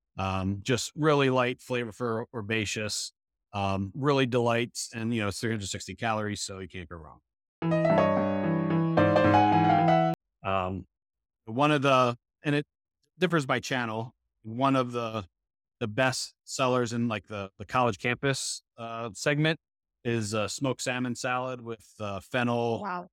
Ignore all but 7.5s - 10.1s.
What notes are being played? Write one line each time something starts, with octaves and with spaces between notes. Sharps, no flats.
E3
D#5
E5
G2
C#5 D#5
G2
E3
E3
G#2 C5 D5
C5 D5
G#2
F#5 G#5
E3 F#5 G#5
F#5
F5 G5
E3
E5 F#5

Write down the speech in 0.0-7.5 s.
Um, just really light, flavorful, herbaceous, um, really delights. And, you know, it's 360 calories, so you can't go wrong.